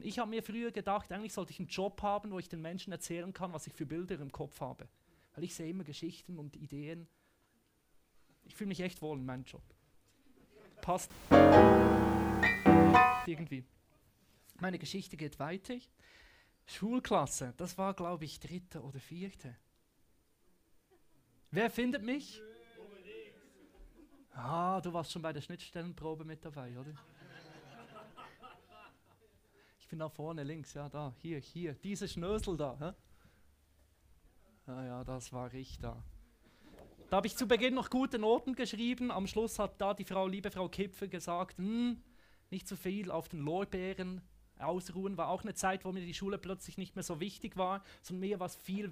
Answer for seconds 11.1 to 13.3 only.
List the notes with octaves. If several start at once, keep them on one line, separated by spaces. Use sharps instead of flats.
F#1 C#3 D#4 C#5 D5 F5
D#1 A2 G4 B4 D#5 G#5
A#6 B6 D7
E2 G2 E3
F#5 B5 C6 D#6 A6 D#7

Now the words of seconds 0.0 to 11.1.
Ich habe mir früher gedacht, eigentlich sollte ich einen Job haben, wo ich den Menschen erzählen kann, was ich für Bilder im Kopf habe. Weil ich sehe immer Geschichten und Ideen. Ich fühle mich echt wohl in meinem Job passt